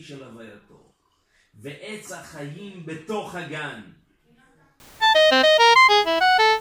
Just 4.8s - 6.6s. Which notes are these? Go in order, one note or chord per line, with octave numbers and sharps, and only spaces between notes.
A5
D#5
C4
D#5
A#4
C6
G#4
E4
F#5
A4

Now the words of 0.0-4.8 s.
של הווייתו, ועץ החיים בתוך הגן.